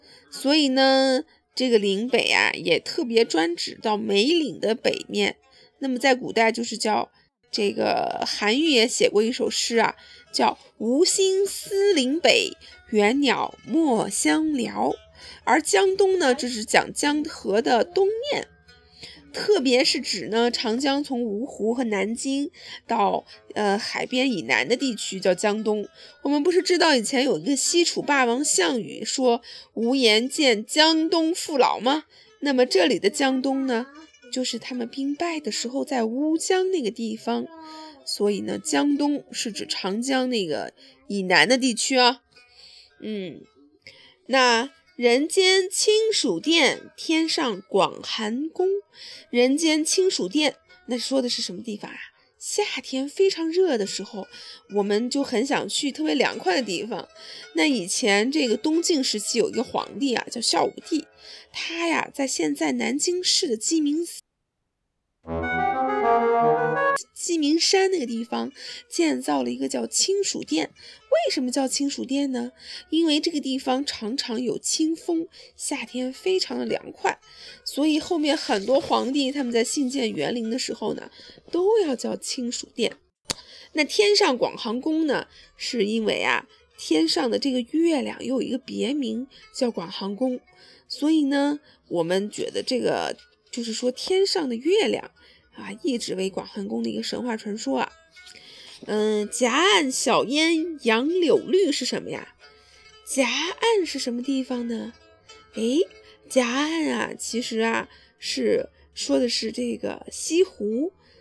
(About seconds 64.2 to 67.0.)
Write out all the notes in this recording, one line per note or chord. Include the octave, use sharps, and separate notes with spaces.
E2
F#5
G4
C4
G#4
A#3
A#3
D#3
B4
C#5